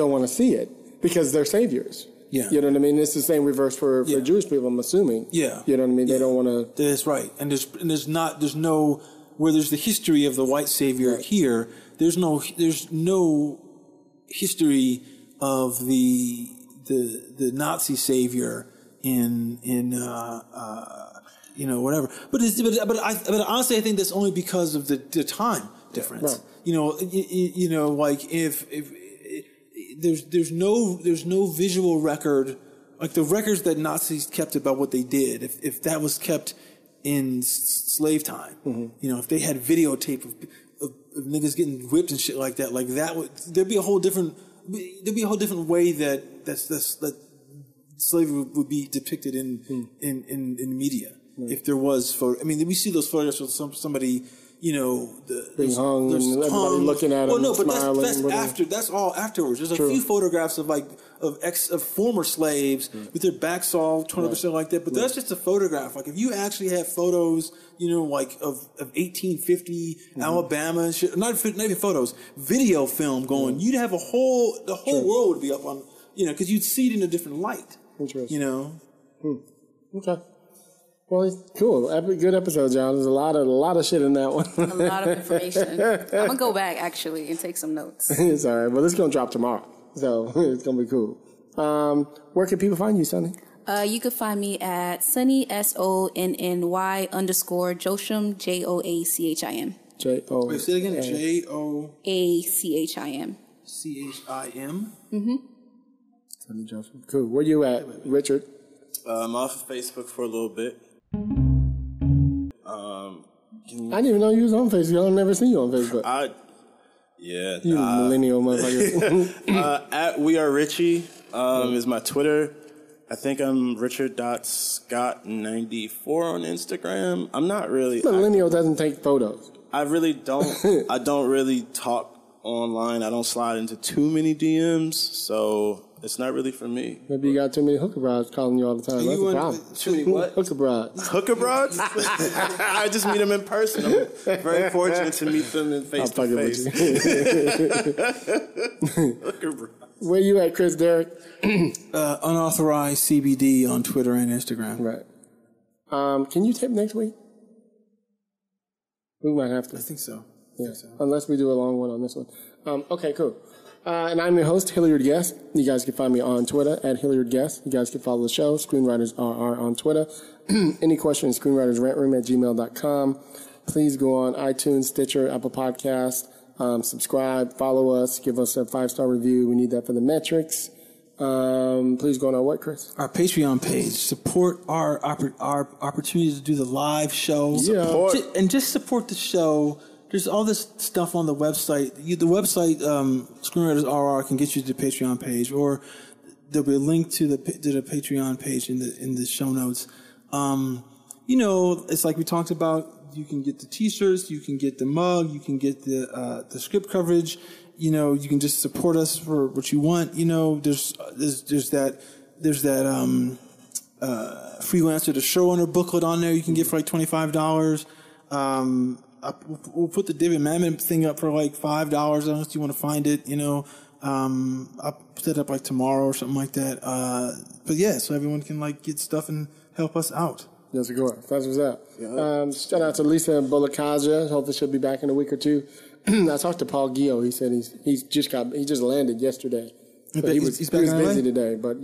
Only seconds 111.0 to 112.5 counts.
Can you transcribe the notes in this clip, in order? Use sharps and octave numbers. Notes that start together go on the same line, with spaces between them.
G#3
C#4
C2 C3 C4
D#2 C#3 C#4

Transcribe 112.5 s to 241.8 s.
Um, I didn't even know you was on Facebook. I've never seen you on Facebook. I yeah. you uh, millennial motherfucker. uh, at we are Richie um, is my Twitter. I think I'm Richard.Scott94 on Instagram. I'm not really. I, millennial doesn't take photos. I really don't. I don't really talk online. I don't slide into too many DMs, so it's not really for me. Maybe you got too many hooker broads calling you all the time. That's you a problem. Too many what? Hooker broads. Hooker broads? I just meet them in person. I'm very fortunate to meet them in I'm face to face. with you. Hooker broads. Where you at, Chris Derrick? Uh, unauthorized CBD on Twitter and Instagram. Right. Um, can you tape next week? We might have to. I think so. Yeah. Unless we do a long one on this one. Um, okay, cool. Uh, and I'm your host, Hilliard Guess. You guys can find me on Twitter at Hilliard Guess. You guys can follow the show, Screenwriters RR on Twitter. Any questions, screenwritersrantroom at gmail.com. please go on iTunes, Stitcher, Apple Podcast, um, subscribe, follow us, give us a five star review. We need that for the metrics. Um, please go on our what, Chris? Our Patreon page. Support our oppor- our opportunity to do the live show. Yeah. Support. And just support the show. There's all this stuff on the website. You, the website, um, Screenwriters RR can get you to the Patreon page, or there'll be a link to the to the Patreon page in the in the show notes. Um, you know, it's like we talked about. You can get the T-shirts, you can get the mug, you can get the uh, the script coverage. You know, you can just support us for what you want. You know, there's there's there's that there's that um, uh, freelancer the showrunner booklet on there you can get for like twenty five dollars. Um, I- we'll, we'll put the David Mamet thing up for like five dollars unless you want to find it. You know, um, I'll put that up like tomorrow or something like that. Uh, but yeah, so everyone can like get stuff and help us out. That's a good one. That's what's up. Um, shout out to Lisa and Bolekaja. Hopefully she'll be back in a week or two. I talked to Paul Gio. He said he's he's just got he just landed yesterday. So he he's- was, he's he was in LA? busy today, but